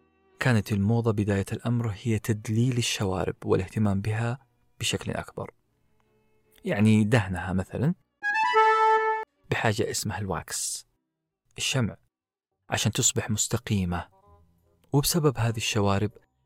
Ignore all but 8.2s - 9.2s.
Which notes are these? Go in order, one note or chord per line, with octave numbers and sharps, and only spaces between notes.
G#5
A5
B5
A4